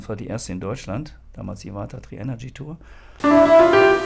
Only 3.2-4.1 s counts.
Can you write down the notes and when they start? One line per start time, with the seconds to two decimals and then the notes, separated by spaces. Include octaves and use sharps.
3.24 D4
3.31 E4
3.45 E4
3.59 F4
3.73 G4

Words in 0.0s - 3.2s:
Das war die erste in Deutschland, damals die Vata Tri Energy Tour.